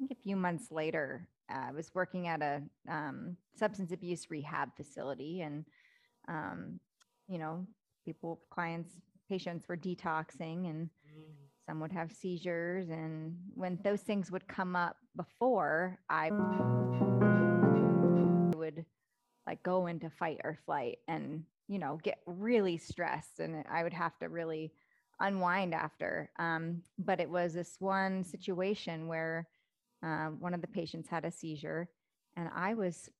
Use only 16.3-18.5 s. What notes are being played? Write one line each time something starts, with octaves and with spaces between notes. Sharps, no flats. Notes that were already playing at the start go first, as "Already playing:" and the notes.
Already playing: G#3
F#3
B2
F#3
B2 G3
F3 G#3
F3
C#3 G3 A3
F3
F3
F3